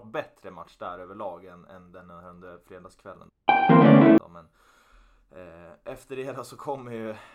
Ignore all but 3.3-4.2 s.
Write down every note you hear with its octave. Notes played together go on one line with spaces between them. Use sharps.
G5
E3 F3 A#3 C4
D3 A3 B3 C#4 D5
A3 E4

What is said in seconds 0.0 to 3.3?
bättre match där överlag än, än den under fredagskvällen.